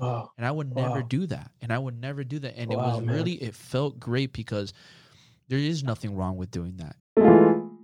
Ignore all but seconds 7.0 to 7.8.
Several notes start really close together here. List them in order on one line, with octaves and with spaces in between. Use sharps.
A3 G#3 F4 E3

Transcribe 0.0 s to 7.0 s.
Wow. And I would never Wow. do that. And I would never do that. And it was man. really, it felt great because there is nothing wrong with doing that.